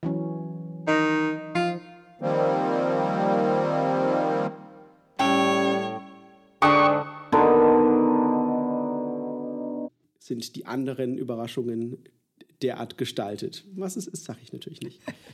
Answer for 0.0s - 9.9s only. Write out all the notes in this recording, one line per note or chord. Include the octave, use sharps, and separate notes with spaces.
E3 F#3 C#4
D#3 D#5
F3 F4
D#3 F3 G3 A#3 C4
A2 G3 C#4 C#5 G5
G#2 D3 D4 G5 A5 C#6 D#6 F#6
B2 D3 D#3 D4